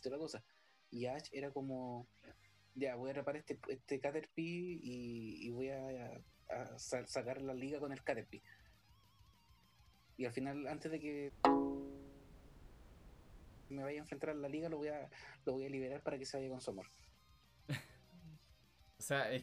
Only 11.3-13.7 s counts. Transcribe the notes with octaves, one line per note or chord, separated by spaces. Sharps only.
C#3 E3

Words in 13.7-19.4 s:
me vaya a enfrentar a la liga, lo voy a, lo voy a liberar para que se vaya con su amor. O sea, es